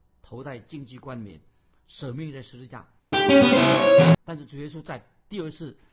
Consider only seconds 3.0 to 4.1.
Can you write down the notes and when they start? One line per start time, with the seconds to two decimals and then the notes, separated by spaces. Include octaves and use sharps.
3.14 G4
3.29 C#4
3.42 B3
3.53 E4 C5
3.75 C#5
3.99 E2 F#4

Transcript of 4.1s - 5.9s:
但是主耶稣在第二次